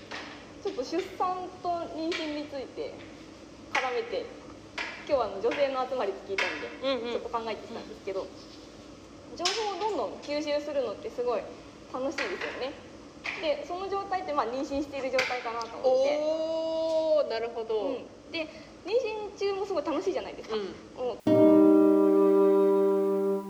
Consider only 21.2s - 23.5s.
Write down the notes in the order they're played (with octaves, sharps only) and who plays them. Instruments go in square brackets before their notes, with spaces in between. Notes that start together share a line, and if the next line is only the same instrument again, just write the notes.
[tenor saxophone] G3 [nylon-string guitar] D#4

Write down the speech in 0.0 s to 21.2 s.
ちょっと出産と妊娠について絡めて今日はあの女性の集まりって聞いたんで、うんうん。ちょっと考えてきたんですけど、情報をどんどん吸収するのってすごい楽しいですよねでその状態ってまあ妊娠している状態かなと思って、おおなるほど、うん、で妊娠中もすごい楽しいじゃないですか、うん。